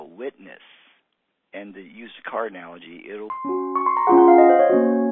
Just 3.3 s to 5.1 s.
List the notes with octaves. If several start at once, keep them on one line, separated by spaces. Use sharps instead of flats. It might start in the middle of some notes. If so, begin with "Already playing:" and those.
Already playing: C6
C#4 F#4
C#6
C6
A#5
C#4 F4 G#4 F#5
F#5
F5
D#5
C5
C#5
A#3 C#4 F#4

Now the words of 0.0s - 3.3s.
witness and to use the car analogy, it'll